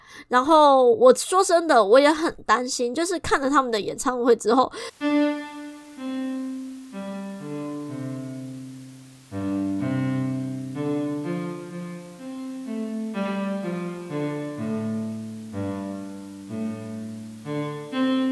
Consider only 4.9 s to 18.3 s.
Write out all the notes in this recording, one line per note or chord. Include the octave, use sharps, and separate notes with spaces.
D4
C4
G3
D3
C3
G2
C3
D3
F3
F3
C4
A3
G3
F3
D3
A2
G2
A2
D3
C4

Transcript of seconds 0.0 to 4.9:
然后我说真的，我也很担心，就是看了他们的演唱会之后，